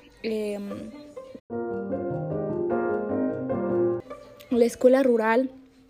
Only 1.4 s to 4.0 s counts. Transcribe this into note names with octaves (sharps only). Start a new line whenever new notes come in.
A#3 F4 A#4
G3
C#4 F4 C5
D#3
G#3 D#4 G4
F3
A#3 F4 G#4 C5
G#3
C4 D#4 A#4
C3
G3 A#3 F4 C5
A#2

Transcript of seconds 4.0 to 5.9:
la escuela rural